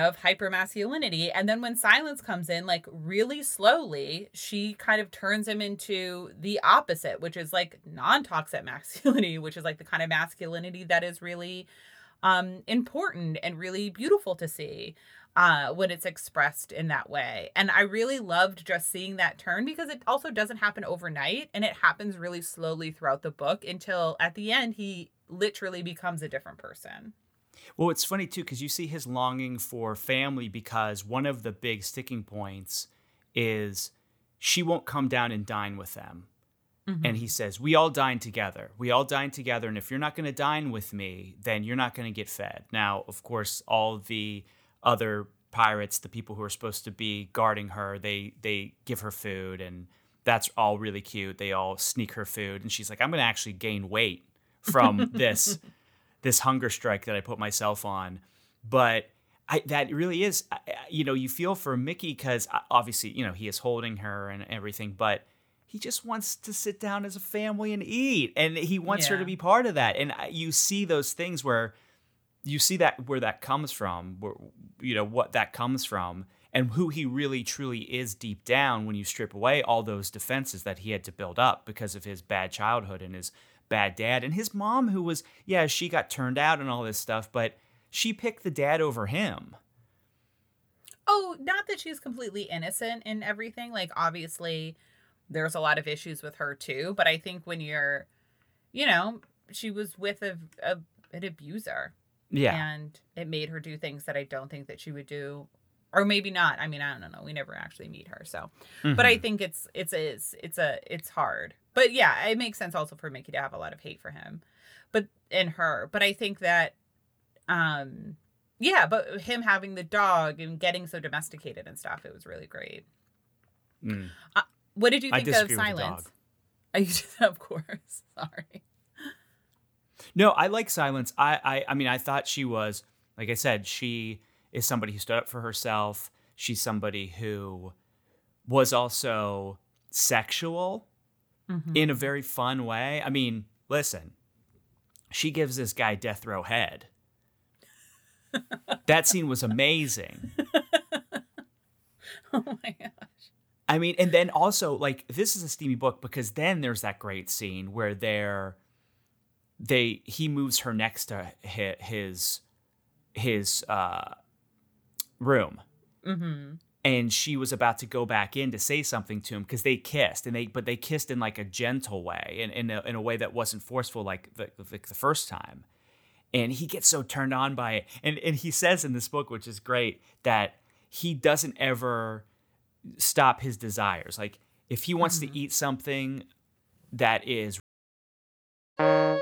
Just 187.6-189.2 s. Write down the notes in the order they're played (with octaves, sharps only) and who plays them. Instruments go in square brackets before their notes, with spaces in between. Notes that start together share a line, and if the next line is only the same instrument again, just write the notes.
[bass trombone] D#3 [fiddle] C#5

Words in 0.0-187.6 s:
of hypermasculinity. And then when silence comes in, like really slowly, she kind of turns him into the opposite, which is like non toxic masculinity, which is like the kind of masculinity that is really um, important and really beautiful to see uh, when it's expressed in that way. And I really loved just seeing that turn because it also doesn't happen overnight and it happens really slowly throughout the book until at the end he literally becomes a different person. Well, it's funny too because you see his longing for family because one of the big sticking points is she won't come down and dine with them. Mm-hmm. And he says, We all dine together. We all dine together. And if you're not going to dine with me, then you're not going to get fed. Now, of course, all the other pirates, the people who are supposed to be guarding her, they they give her food and that's all really cute. They all sneak her food and she's like, I'm going to actually gain weight from this this hunger strike that I put myself on. But I, that really is, you know, you feel for Mickey because uh, obviously, you know, he is holding her and everything, but he just wants to sit down as a family and eat, and he wants yeah. her to be part of that. And you see those things where you see that where that comes from, where, you know, what that comes from, and who he really truly is deep down when you strip away all those defenses that he had to build up because of his bad childhood and his bad dad. And his mom, who was, yeah, she got turned out and all this stuff, but she picked the dad over him. Oh, not that she's completely innocent in everything. Like, obviously, there's a lot of issues with her too. But I think when you're, you know, she was with a, a an abuser. Yeah. And it made her do things that I don't think that she would do or maybe not. I mean, I don't know. We never actually meet her, so. Mm-hmm. But I think it's it's it's it's a it's hard. But yeah, it makes sense also for Mickey to have a lot of hate for him, but in her. But I think that, um, yeah, but him having the dog and getting so domesticated and stuff, it was really great. Mm. Uh, what did you think of Silence? I, of course. Sorry. No, I like Silence. I, I I mean, I thought she was like I said, she is somebody who stood up for herself. She's somebody who was also sexual mm-hmm. in a very fun way. I mean, listen, she gives this guy death row head. that scene was amazing. oh my gosh. I mean, and then also like this is a steamy book because then there's that great scene where they're they he moves her next to his his uh room. Mm-hmm. And she was about to go back in to say something to him because they kissed, and they but they kissed in like a gentle way, in in a, in a way that wasn't forceful like the, the, the first time. And he gets so turned on by it, and and he says in this book, which is great, that he doesn't ever stop his desires. Like if he wants mm-hmm. to eat something that is